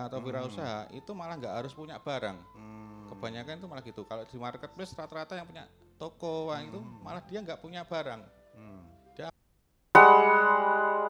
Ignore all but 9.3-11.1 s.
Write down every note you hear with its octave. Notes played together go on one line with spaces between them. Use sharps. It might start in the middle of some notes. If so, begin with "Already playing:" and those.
G3 G#3 F#5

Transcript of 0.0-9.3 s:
atau wirausaha itu malah nggak harus punya barang. Kebanyakan itu malah gitu. Kalau di marketplace rata-rata yang punya toko wah, itu malah dia nggak punya barang. Dia